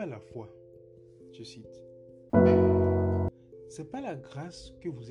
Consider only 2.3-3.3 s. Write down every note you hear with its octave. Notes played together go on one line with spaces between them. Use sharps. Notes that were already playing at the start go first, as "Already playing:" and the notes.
F#1 F#2 F#3 B4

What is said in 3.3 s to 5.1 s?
C'est par la grâce que vous